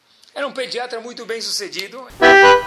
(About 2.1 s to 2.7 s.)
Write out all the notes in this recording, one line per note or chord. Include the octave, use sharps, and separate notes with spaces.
B3 E4 G4
B4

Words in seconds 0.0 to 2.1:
Era um pediatra muito bem sucedido,